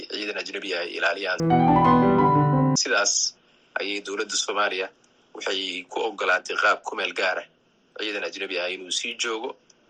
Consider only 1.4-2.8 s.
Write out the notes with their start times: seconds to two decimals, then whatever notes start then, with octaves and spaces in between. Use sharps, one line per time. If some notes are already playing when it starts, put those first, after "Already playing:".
Already playing: E3
1.50 B2 F#5
1.59 G5
1.68 D4 A5
1.76 B5
1.85 B3 C6
2.02 G3
2.18 D3 B5
2.35 D3
2.53 C4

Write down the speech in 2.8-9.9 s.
Sidaas ayay dowladda soomaaliya waxay ku ogolaatay qaab kumeel gaara ciidan ajnebi ah inuu sii joogo